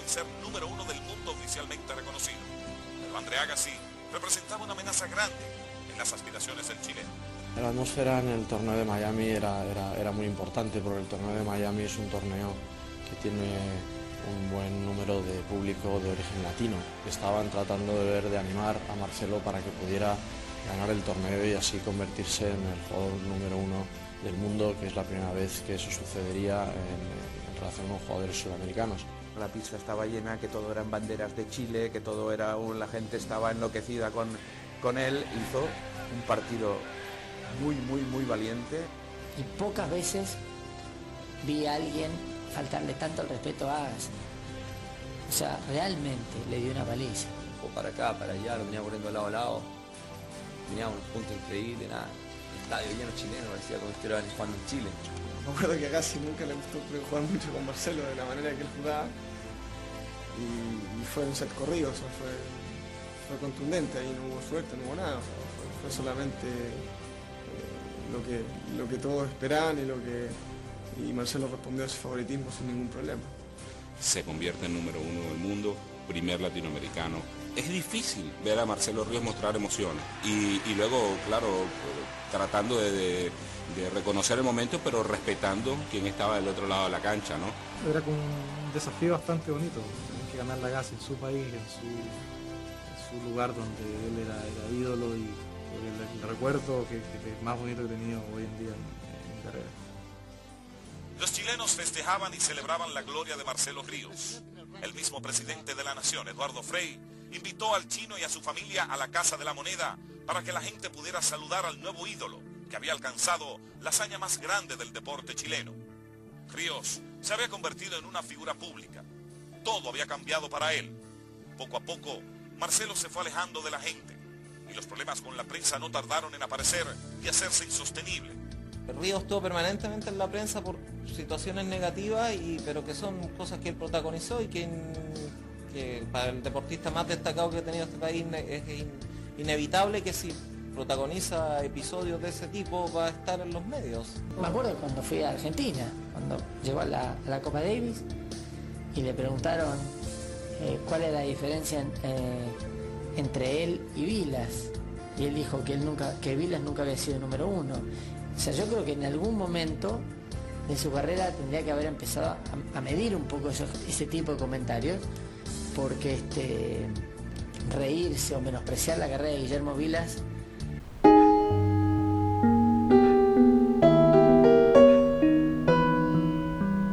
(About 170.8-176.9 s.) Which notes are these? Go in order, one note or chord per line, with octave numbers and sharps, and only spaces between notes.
D#4 G#4
G2
G2
A#3
B3 G4
B3
D#3 E4
G4
B3
A#4
B3 C#5
D#4
E3 B4
E3
G3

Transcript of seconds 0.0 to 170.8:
en ser número uno del mundo oficialmente reconocido. Pero André Agassi representaba una amenaza grande en las aspiraciones del chileno. La atmósfera en el torneo de Miami era, era, muy importante porque el torneo de Miami es un torneo que tiene un buen número de público de origen latino. Estaban tratando de ver, de animar a Marcelo para que pudiera ganar el torneo y así convertirse en el jugador número uno del mundo, que es la primera vez que eso sucedería en, relación con jugadores sudamericanos. La pista estaba llena, que todo eran banderas de Chile, que todo era un, la gente estaba enloquecida con, con él. Hizo un partido muy, muy, muy valiente. Y pocas veces vi a alguien faltarle tanto el respeto a Agassi. O sea, realmente le dio una paliza. O para acá, para allá, lo venía corriendo lado a lado. Tenía un punto increíble, nada estadio lleno chileno, parecía como si estuvieran jugando en Chile. Me acuerdo que a casi nunca le gustó jugar mucho con Marcelo de la manera que él jugaba. Y, fue un set corrido, fue, fue contundente, ahí no hubo suerte, no hubo nada, fue, solamente eh, lo, que, lo que todos esperaban y lo que y Marcelo respondió a ese favoritismo sin ningún problema. Se convierte en número uno del mundo, primer latinoamericano. Es difícil ver a Marcelo Ríos mostrar emociones y, y luego, claro, tratando de, reconocer el momento, pero respetando quién estaba del otro lado de la cancha, ¿no? Era como un desafío bastante bonito, tener que ganar la gas en su país, en su, lugar donde él era, ídolo y el, recuerdo que, más bonito que he tenido hoy en día en, mi carrera. Los chilenos festejaban y celebraban la gloria de Marcelo Ríos. El mismo presidente de la nación, Eduardo Frei, invitó al chino y a su familia a la Casa de la Moneda para que la gente pudiera saludar al nuevo ídolo que había alcanzado la hazaña más grande del deporte chileno. Ríos se había convertido en una figura pública. Todo había cambiado para él. Poco a poco, Marcelo se fue alejando de la gente y los problemas con la prensa no tardaron en aparecer y hacerse insostenible. Ríos estuvo permanentemente en la prensa por situaciones negativas, y, pero que son cosas que él protagonizó y que, para el deportista más destacado que ha tenido este país es inevitable que si protagoniza episodios de ese tipo va a estar en los medios. Me acuerdo cuando fui a Argentina, cuando llegó a la, Copa Davis y le preguntaron eh, cuál era la diferencia eh, entre él y Vilas. Y él dijo que él nunca, que Vilas nunca había sido número uno. O sea, yo creo que en algún momento de su carrera tendría que haber empezado a, medir un poco ese tipo de comentarios, porque este, reírse o menospreciar la carrera de Guillermo Vilas